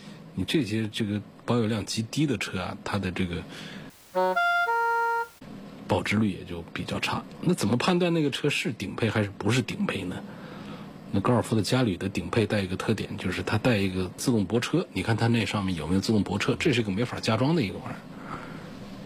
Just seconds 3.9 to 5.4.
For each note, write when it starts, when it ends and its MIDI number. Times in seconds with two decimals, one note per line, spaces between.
4.15 4.32 54
4.36 4.64 77
4.67 5.22 70